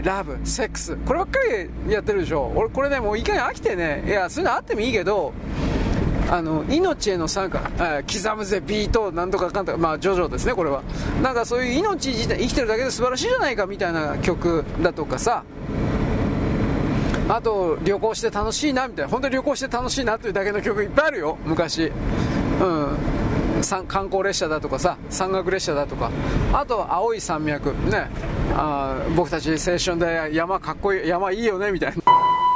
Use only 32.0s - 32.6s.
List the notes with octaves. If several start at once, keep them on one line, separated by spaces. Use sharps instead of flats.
B5